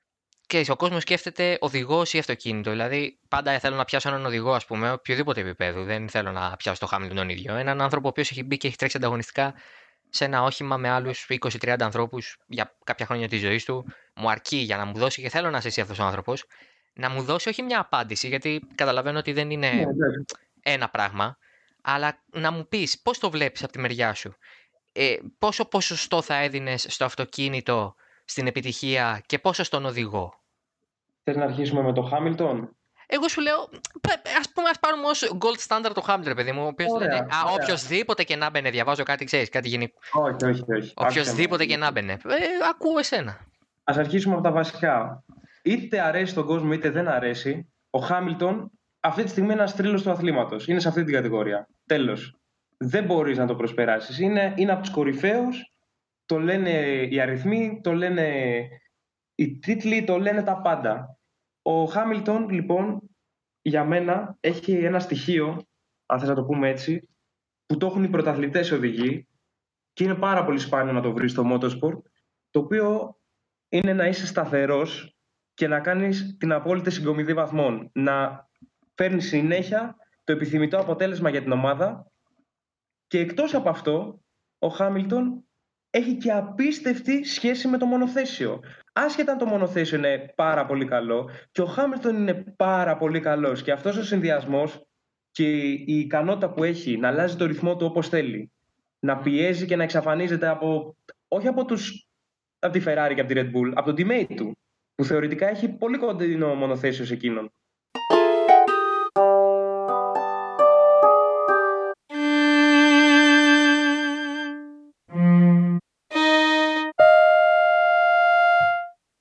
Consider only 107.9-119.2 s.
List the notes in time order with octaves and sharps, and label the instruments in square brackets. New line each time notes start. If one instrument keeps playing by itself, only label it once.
[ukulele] A#5
[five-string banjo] F4 G#4 A4 [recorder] E5
[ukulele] D#5 F#5 G5
[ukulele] G4 [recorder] D#6
[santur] G3
B3
A5
D5
G#4
G4
[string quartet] D4 G6
[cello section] F3
[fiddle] D#4 D#5
[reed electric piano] D#5 [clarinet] F5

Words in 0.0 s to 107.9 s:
και ο κόσμος σκέφτεται οδηγός ή αυτοκίνητο. Δηλαδή, πάντα θέλω να πιάσω έναν οδηγό, ας πούμε, οποιοδήποτε επίπεδο. Δεν θέλω να πιάσω το Hamilton τον ίδιο. Έναν άνθρωπο ο οποίος έχει μπει και έχει τρέξει ανταγωνιστικά σε ένα όχημα με άλλους 20-30 ανθρώπους για κάποια χρόνια της ζωής του. Μου αρκεί για να μου δώσει και θέλω να είσαι αυτός ο άνθρωπος να μου δώσει όχι μια απάντηση, γιατί καταλαβαίνω ότι δεν είναι ναι, ναι. ένα πράγμα, αλλά να μου πεις πώς το βλέπεις από τη μεριά σου. Ε, πόσο ποσοστό θα έδινες στο αυτοκίνητο, στην επιτυχία και πόσο στον οδηγό; Θες να αρχίσουμε με το Χάμιλτον. Εγώ σου λέω, ας πούμε, ας πάρουμε ως gold standard το Χάμιλτον, παιδί μου. οποιοδήποτε και να μπαινε, διαβάζω κάτι, ξέρεις, κάτι γενικό. Όχι, όχι, όχι. Οποιοδήποτε και να μπαινε. Ε, ακούω εσένα. Α αρχίσουμε από τα βασικά είτε αρέσει τον κόσμο είτε δεν αρέσει, ο Χάμιλτον αυτή τη στιγμή είναι ένας τρίλο του αθλήματος. Είναι σε αυτή την κατηγορία. Τέλος. Δεν μπορείς να το προσπεράσεις. Είναι, είναι από τους κορυφαίους. Το λένε οι αριθμοί, το λένε οι τίτλοι, το λένε τα πάντα. Ο Χάμιλτον, λοιπόν, για μένα έχει ένα στοιχείο, αν θες να το πούμε έτσι, που το έχουν οι πρωταθλητές οδηγοί και είναι πάρα πολύ σπάνιο να το βρεις στο motorsport το οποίο είναι να είσαι σταθερός και να κάνεις την απόλυτη συγκομιδή βαθμών. Να φέρνει συνέχεια το επιθυμητό αποτέλεσμα για την ομάδα και εκτός από αυτό, ο Χάμιλτον έχει και απίστευτη σχέση με το μονοθέσιο. Άσχετα αν το μονοθέσιο είναι πάρα πολύ καλό και ο Χάμιλτον είναι πάρα πολύ καλός και αυτός ο συνδυασμός και η ικανότητα που έχει να αλλάζει το ρυθμό του όπως θέλει, να πιέζει και να εξαφανίζεται από, όχι από, τους, από τη Ferrari και από τη Red Bull, από τον teammate του, που θεωρητικά έχει πολύ κοντινό μονοθέσιο σε εκείνον